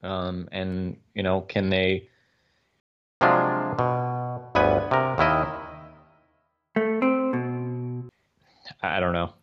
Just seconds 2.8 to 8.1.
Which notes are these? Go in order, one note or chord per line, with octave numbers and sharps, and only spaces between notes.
C3 F3 F#3 G#3 D4 F4
B2
G1 D2 B3 B4 G#5
C3 A#4
D#2 D#3 E4 D#5
A3
C4
B2